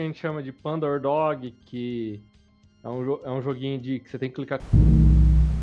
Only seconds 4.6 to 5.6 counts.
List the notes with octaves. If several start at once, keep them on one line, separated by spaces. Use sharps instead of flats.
B1 A2 D#3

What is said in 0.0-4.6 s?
gente chama de Panda or Dog, que é um, é um joguinho de que você tem que clicar